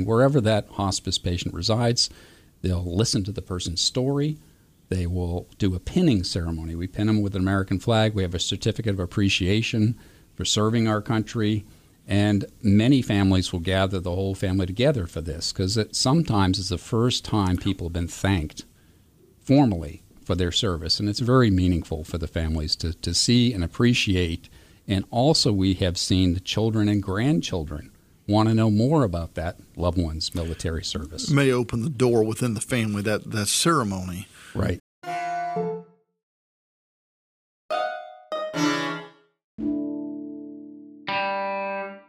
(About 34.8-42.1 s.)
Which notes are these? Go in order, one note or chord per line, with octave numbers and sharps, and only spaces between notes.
E3 F4
F3 A4
D#5 F5 F#5
D#5
C#3 E3 D4
A3 D4 E4
G3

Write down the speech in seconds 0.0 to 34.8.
wherever that hospice patient resides. They'll listen to the person's story. They will do a pinning ceremony. We pin them with an American flag. We have a certificate of appreciation for serving our country. And many families will gather the whole family together for this because it sometimes is the first time people have been thanked formally for their service. And it's very meaningful for the families to, to see and appreciate. And also, we have seen the children and grandchildren want to know more about that loved one's military service. May open the door within the family, that, that ceremony Right.